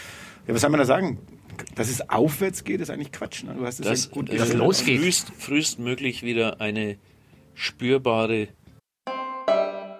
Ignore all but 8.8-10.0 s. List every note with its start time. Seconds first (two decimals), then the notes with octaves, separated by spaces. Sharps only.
9.07 C4
9.48 G3 E5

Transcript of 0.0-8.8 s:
ja, was soll man da sagen? Dass es aufwärts geht, ist eigentlich Quatsch. Ne? Du hast es das, ja gut dass es losgeht. Frühst, frühestmöglich wieder eine spürbare,